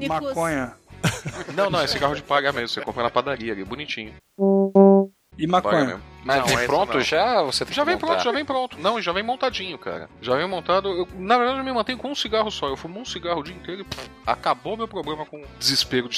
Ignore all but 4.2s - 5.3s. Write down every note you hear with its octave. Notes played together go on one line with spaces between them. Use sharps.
G3
G3